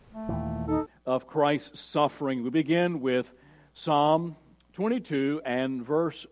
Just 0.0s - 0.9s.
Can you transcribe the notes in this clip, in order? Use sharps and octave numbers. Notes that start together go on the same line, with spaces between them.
A3
D#2 A#2 E3
D#4 A4